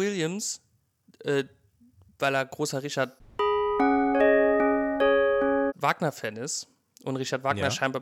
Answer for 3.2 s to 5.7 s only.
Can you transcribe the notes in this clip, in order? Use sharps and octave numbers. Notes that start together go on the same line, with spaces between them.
G#4 B5
C#4 F#5
C#5
G#4 D#5
C#4
G#4 C#5
C#4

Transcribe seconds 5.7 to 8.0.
Wagner-Fan ist und Richard Wagner Ja. scheinbar